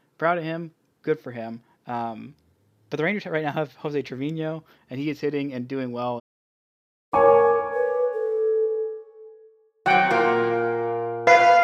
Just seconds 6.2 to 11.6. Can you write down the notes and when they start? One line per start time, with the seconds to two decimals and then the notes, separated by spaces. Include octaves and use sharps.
7.13 A#4 C#5 G#5 D6
7.74 B4
8.13 A4
9.86 F#3 C4 F#5 G5
10.11 A#2 A#3
11.27 B4 F5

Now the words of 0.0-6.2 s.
Proud of him. Good for him. Um, but the Rangers right now have Jose Trevino, and he is hitting and doing well,